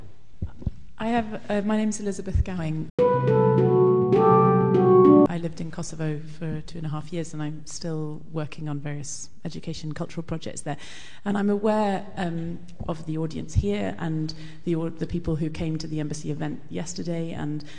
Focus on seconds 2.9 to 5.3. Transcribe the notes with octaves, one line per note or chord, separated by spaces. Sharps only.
G3 B4
C3
F#3 A4
C3
A3 F#4
D3
A3
B2
G4
F#3 A4
C3
G3
B2
G3 F#4
D3
A3 D4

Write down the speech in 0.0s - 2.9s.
I have, uh, my name's Elizabeth Gowing.